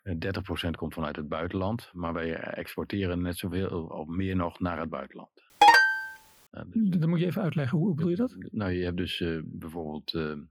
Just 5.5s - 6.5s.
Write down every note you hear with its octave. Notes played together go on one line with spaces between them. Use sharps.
G#5
A#5
G6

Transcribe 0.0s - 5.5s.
En 30% komt vanuit het buitenland. Maar wij exporteren net zoveel of meer nog naar het buitenland.